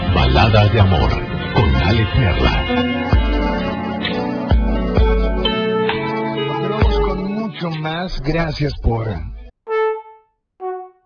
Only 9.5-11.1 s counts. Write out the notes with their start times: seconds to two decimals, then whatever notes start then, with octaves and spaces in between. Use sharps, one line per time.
9.69 A4
10.61 F#4